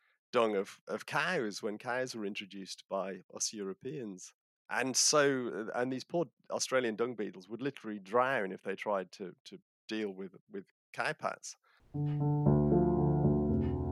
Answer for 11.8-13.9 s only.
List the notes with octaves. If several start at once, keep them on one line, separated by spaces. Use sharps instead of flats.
D3
D3
D2
F3
D3
D2
F1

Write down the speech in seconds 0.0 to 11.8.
dung of, of cows when cows were introduced by us Europeans. And so, and these poor Australian dung beetles would literally drown if they tried to to deal with with cowpats.